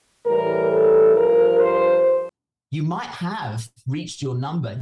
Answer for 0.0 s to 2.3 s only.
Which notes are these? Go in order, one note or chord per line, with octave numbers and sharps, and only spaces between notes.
A2 E3 G3 A#4
A4
G2 F3 A#4
C5